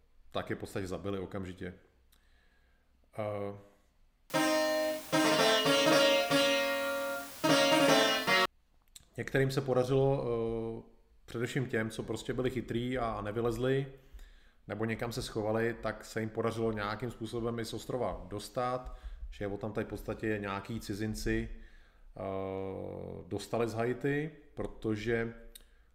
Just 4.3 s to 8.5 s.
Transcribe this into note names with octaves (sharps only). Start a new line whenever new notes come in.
C4 D#4
C4 D#4
A3
A#3
A3 C4
A#3 C#4
D#4
A#3 C#4
A#3 C#4
D#4
A#3 C#4
D#4
C#4
A3 C4
F#3 A#3